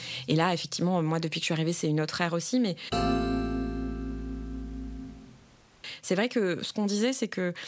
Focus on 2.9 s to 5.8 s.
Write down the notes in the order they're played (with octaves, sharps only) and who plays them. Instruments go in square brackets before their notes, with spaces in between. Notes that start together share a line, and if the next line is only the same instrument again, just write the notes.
[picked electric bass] A1 [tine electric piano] A3 A#3 C4 [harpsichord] F4 G4 A4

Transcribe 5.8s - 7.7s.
c'est vrai que ce qu'on disait, c'est que